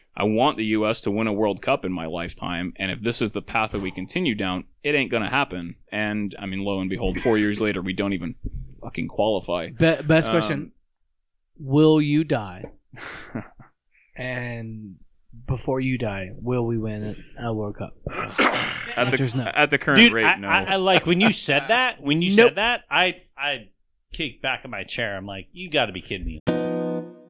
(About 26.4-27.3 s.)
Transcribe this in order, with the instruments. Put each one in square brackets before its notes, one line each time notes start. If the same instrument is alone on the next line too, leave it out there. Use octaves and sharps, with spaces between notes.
[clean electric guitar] F3 B3 D#4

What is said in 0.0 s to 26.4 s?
I want the US to win a World Cup in my lifetime and if this is the path that we continue down, it ain't going to happen. And I mean lo and behold 4 years later we don't even fucking qualify. Be- best Um, question: Will you die? and before you die, will we win a World Cup? At the, no. at the current Dude, rate I, no. I, I like when you said that. When you Nope. said that, I I kicked back in my chair. I'm like, you got to be kidding me!